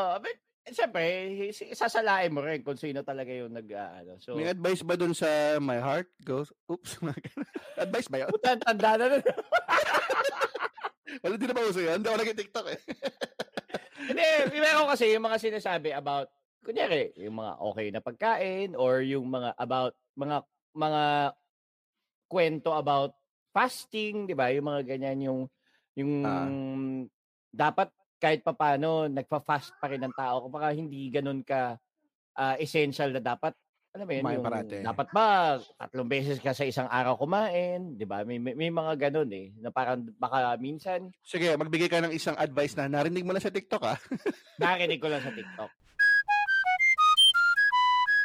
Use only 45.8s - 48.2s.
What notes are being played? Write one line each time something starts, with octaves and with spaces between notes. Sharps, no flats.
G#6
G#5
G6
F#5
C7
D#6
G7
F6
G#6
B5
G#6